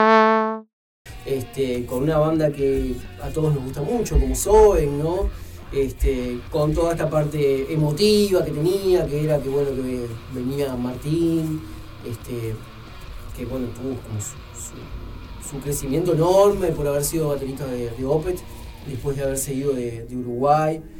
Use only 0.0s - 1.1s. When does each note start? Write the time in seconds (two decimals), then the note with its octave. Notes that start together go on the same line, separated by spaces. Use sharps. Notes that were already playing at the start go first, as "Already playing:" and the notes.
Already playing: A3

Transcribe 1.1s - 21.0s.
este, con una banda que a todos nos gusta mucho, como Soen, ¿no? Este, con toda esta parte emotiva que tenía, que era que bueno que venía Martín, este, que bueno tuvo como su, su- su crecimiento enorme por haber sido baterista de, de Opet, después de haberse ido de, de Uruguay,